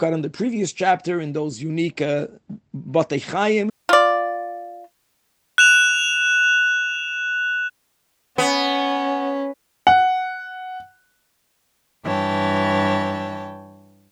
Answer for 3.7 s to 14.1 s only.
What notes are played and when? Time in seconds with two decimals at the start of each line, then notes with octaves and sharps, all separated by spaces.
3.89 F4 D5
5.58 F#6 E7 F7
8.38 B3 C#4
9.87 F#5
12.04 G2 E3 C#5 G5 A5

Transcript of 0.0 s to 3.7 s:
out in the previous chapter, in those unique uh, batei